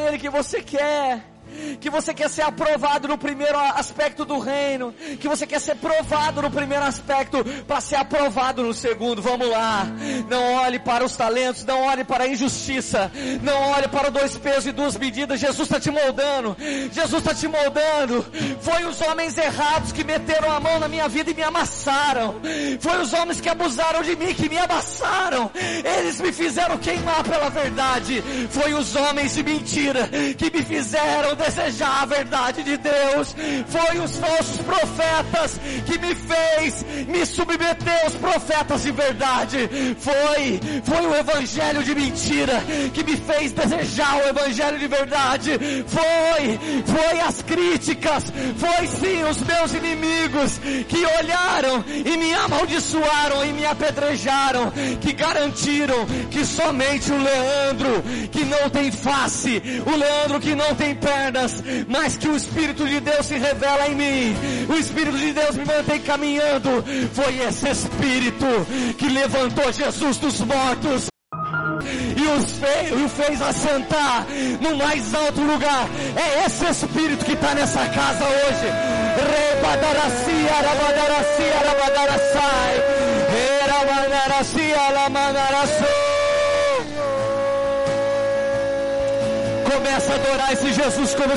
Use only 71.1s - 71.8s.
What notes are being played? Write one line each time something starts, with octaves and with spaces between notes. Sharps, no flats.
D#3 D#6
F6
A3 D#4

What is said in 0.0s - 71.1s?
Ele que você quer que você quer ser aprovado no primeiro aspecto do reino, que você quer ser provado no primeiro aspecto para ser aprovado no segundo. Vamos lá. Não olhe para os talentos, não olhe para a injustiça, não olhe para dois pesos e duas medidas. Jesus está te moldando. Jesus está te moldando. Foi os homens errados que meteram a mão na minha vida e me amassaram. Foi os homens que abusaram de mim que me amassaram. Eles me fizeram queimar pela verdade. Foi os homens de mentira que me fizeram desejar a verdade de Deus. Foi os falsos profetas que me fez me submeter aos profetas de verdade. Foi, foi o evangelho de mentira que me fez desejar o evangelho de verdade. Foi, foi as críticas, foi sim os meus inimigos que olharam e me amaldiçoaram e me apedrejaram, que garantiram que somente o Leandro que não tem face, o Leandro que não tem perna, mas que o Espírito de Deus se revela em mim. O Espírito de Deus me mantém caminhando. Foi esse Espírito que levantou Jesus dos mortos